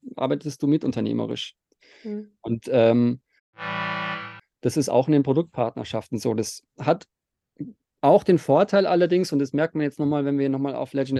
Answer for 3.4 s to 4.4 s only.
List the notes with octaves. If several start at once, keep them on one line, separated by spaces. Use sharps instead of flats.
A2 E3 G3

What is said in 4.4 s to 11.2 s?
das ist auch in den Produktpartnerschaften so. Das hat auch den Vorteil allerdings, und das merkt man jetzt nochmal, wenn wir nochmal auf Legend